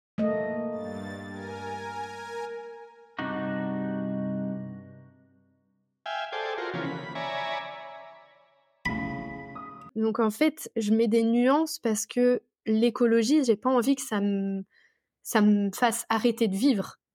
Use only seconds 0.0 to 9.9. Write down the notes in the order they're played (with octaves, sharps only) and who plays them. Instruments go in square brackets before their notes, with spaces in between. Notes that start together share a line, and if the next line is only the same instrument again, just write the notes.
[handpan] A3 A#3 D#5
[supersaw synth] G2 A6
A#4 G#5
[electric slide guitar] G2 C3 D4 D#4 F#4
[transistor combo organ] E5 F5 G5 G#5
G#4 A4 C5 D5 G5
F4 F#4 A#4 C5
C#3 E3 F3 A#3 C#4
B5
C#5 D5 E5 G#5 A#5 B5
[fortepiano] A2 C#3 [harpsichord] B5
[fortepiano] D#6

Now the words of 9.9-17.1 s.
Donc en fait, je mets des nuances parce que l'écologie, j'ai pas envie que ça me ça me fasse arrêter de vivre.